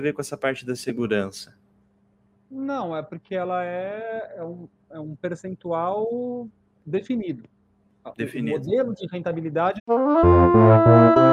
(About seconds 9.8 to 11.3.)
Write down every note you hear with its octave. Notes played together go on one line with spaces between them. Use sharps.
A#3
C4
D4
E4
F2 F4
A2
E4
A#2
C3 E4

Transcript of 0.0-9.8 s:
ver com essa parte da segurança? Não, é porque ela é, é, um, é um percentual definido. definido. O modelo de rentabilidade